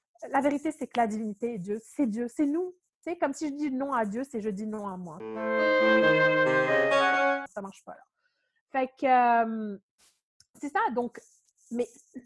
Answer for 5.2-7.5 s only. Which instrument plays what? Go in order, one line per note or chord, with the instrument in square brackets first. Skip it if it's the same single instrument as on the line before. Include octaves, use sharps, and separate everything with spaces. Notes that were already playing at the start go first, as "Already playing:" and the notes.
Already playing: [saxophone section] A2
[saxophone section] A3 [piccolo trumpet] C5
[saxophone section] D#4
A2
D#3
D#3
C3
[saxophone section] C#3 [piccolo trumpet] D#5
[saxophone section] C#4
[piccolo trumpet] F#5
[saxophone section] C#4